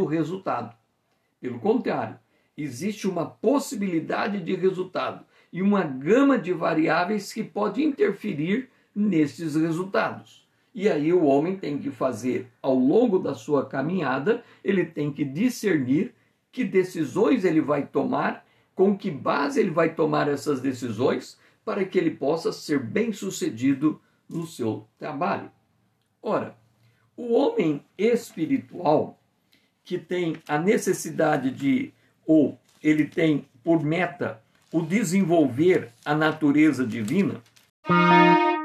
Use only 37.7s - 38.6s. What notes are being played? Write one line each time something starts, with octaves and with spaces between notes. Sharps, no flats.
F3 D#4
F4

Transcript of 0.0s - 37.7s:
resultado. Pelo contrário, existe uma possibilidade de resultado e uma gama de variáveis que pode interferir nesses resultados. E aí o homem tem que fazer, ao longo da sua caminhada, ele tem que discernir que decisões ele vai tomar, com que base ele vai tomar essas decisões, para que ele possa ser bem sucedido no seu trabalho. Ora, o homem espiritual que tem a necessidade de, ou ele tem por meta, o desenvolver a natureza divina,